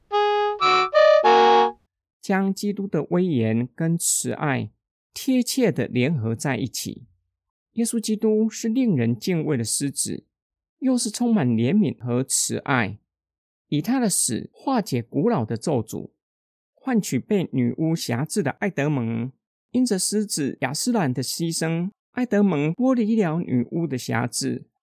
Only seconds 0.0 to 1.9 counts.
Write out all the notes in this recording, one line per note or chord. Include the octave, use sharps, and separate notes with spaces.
G#4
F#4 D6 E6
D5 D#5
A#3 F#4 G#5